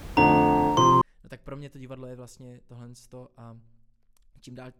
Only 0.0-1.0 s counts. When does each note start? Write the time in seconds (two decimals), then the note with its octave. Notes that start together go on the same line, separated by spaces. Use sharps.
0.17 F2 D3 F3 A3 A#5
0.77 C3 F3 C6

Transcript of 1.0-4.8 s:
No tak pro mě to divadlo je vlastně tohle a čím dál,